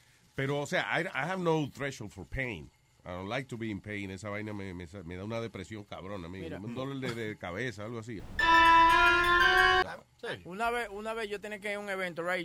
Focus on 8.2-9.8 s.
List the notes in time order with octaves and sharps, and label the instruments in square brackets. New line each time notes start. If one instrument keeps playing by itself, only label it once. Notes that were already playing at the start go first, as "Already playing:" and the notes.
[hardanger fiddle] E4 [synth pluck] A6
[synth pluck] A6
G#6
[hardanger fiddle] F4 [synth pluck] G#6
[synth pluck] G#6
A6
[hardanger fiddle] F#4 [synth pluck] G6
[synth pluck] G#6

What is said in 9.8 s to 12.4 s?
Ah, Una vez, una vez yo tenía que ir a un evento, right?